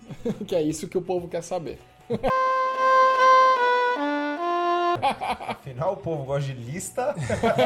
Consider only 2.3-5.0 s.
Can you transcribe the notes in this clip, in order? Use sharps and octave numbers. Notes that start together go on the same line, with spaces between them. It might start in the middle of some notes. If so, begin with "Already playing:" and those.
Already playing: C5
C5
C5
B4
D4
F4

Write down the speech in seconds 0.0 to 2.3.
que é isso que o povo quer saber.